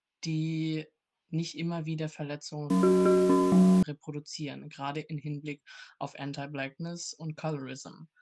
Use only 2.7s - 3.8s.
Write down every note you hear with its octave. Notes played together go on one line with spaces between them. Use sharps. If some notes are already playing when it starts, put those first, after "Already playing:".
Already playing: F#3 C#4
F#4
F#4
C#4
F#3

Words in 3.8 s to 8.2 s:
reproduzieren, grade in Hinblick auf Anti-Blackness und Colorism?